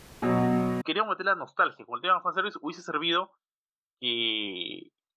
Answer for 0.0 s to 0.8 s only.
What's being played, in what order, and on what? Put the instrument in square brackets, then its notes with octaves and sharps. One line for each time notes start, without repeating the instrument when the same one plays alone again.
[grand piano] B2 F#3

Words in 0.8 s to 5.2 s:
queríamos meter la nostalgia con el tema de fanservice, hubiese servido que,